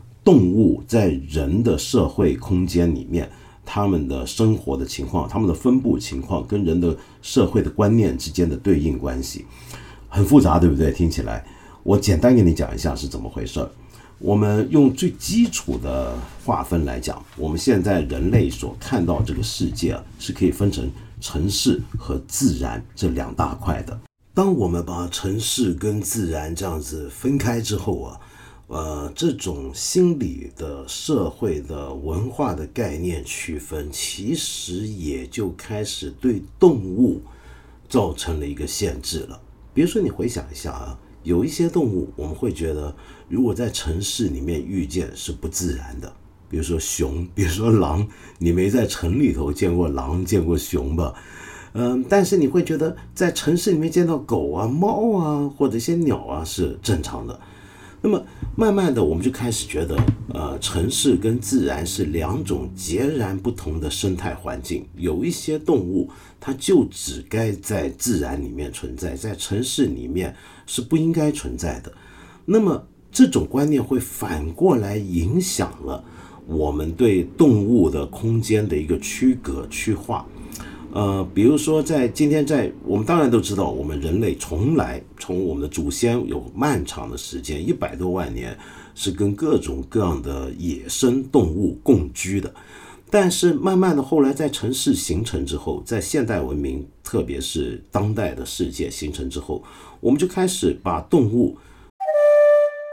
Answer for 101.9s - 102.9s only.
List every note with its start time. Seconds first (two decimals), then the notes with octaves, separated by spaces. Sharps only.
102.00 G5
102.07 D#5
102.13 D5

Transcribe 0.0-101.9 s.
动物在人的社会空间里面他们的生活的情况、他们的分布情况跟人的社会的观念之间的对应关系，很复杂，对不对？听起来，我简单给你讲一下是怎么回事儿。我们用最基础的划分来讲，我们现在人类所看到这个世界啊，是可以分成城市和自然这两大块的。当我们把城市跟自然这样子分开之后啊，呃，这种心理的、社会的、文化的概念区分，其实也就开始对动物造成了一个限制了。比如说，你回想一下啊。有一些动物，我们会觉得，如果在城市里面遇见是不自然的，比如说熊， 比如说狼，你没在城里头见过狼，见过熊吧？嗯，但是你会觉得在城市里面见到狗啊、猫啊或者一些鸟啊是正常的。那么慢慢的，我们就开始觉得，呃，城市跟自然是两种截然不同的生态环境。有一些动物，它就只该在自然里面存在，在城市里面是不应该存在的。那么这种观念会反过来影响了我们对动物的空间的一个区隔区划。呃，比如说，在今天，在我们当然都知道，我们人类从来从我们的祖先有漫长的时间，一百多万年是跟各种各样的野生动物共居的。但是慢慢的，后来在城市形成之后，在现代文明，特别是当代的世界形成之后，我们就开始把动物